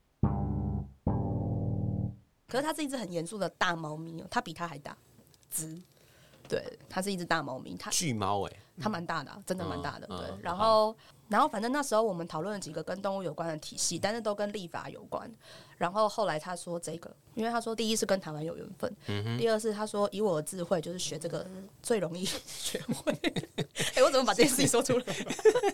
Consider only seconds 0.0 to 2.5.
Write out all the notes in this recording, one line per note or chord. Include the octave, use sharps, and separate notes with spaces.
C#2 G2 B2 D3
D#1 G2 B2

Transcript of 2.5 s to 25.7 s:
可是它是一只很严肃的大猫咪哦，它比他还大，只对，它是一只大猫咪，它巨猫哎、欸，它蛮大的，真的蛮大的。嗯、对，嗯、然后。然后反正那时候我们讨论了几个跟动物有关的体系，但是都跟立法有关。然后后来他说这个，因为他说第一是跟台湾有缘分，嗯、哼第二是他说以我的智慧，就是学这个最容易学会。哎，我怎么把这件事情说出来？